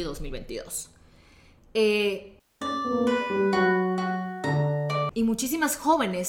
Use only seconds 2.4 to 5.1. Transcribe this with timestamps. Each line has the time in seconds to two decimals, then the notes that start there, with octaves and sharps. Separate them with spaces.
2.61 C#4 D5
2.85 B3
2.91 A#3
2.99 B3
3.07 B4
3.30 G3
3.53 F#3 F#4
3.98 F#4
4.44 D3 A#5
4.90 D5